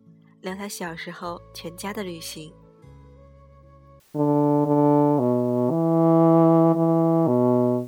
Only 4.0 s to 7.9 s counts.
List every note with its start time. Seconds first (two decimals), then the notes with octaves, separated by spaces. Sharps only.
4.15 D3
4.66 D3
5.19 B2
5.70 E3
6.75 E3
7.27 B2